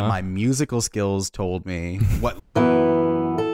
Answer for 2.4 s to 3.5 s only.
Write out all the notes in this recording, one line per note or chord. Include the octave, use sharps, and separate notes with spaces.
F#2 E3 B3
A4